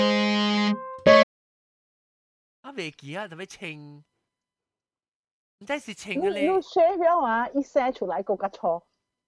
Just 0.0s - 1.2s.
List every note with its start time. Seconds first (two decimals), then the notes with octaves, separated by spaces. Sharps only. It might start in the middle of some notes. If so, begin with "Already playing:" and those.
Already playing: G#3 C5
1.07 A3 C#5 D#5